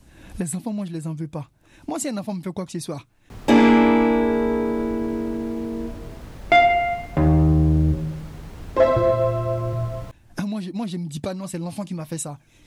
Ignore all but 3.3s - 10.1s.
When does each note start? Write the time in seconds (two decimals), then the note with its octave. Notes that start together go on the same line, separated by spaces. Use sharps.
3.48 A#3 D4 E4 G#4
6.52 F5
7.17 D#2
8.76 C5 E5
8.96 A#2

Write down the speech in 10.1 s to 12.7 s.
hein, moi, je, moi, je me dis pas non, c'est l'enfant qui m'a fait ça.